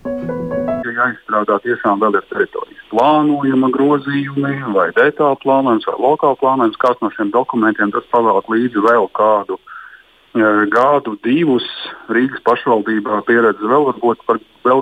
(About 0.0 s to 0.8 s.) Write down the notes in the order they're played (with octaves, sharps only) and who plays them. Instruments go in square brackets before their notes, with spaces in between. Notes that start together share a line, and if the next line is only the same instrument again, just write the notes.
[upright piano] B3 C#5
E3
B4
E3
C#5
B3
E5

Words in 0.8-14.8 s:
ja jāizstrādā tiešām vēl ir teritorijas plānojuma grozījumi, vai detāla plānojums, vai lokāla plānojums. Kāds no šiem dokumentiem tas pavēlk līdzi vēl kādu gadu, divus Rīgas pašvaldībā pieredzi vēl varbūt par vēl